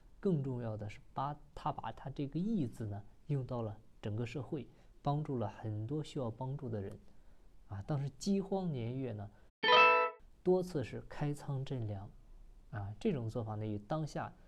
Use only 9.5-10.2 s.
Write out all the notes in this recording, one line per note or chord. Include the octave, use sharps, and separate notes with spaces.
A4 B4 D#5 E5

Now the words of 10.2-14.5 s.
多次是开仓赈粮，啊，这种做法呢与当下